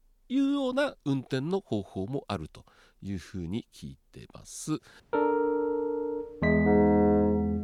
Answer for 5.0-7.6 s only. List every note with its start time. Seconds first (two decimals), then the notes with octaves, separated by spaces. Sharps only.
5.13 D4 A4 A#4
6.42 E2 G#3 B6
6.66 G#2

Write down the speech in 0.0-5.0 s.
いうような運転の方法もあるというふうに聞いてます。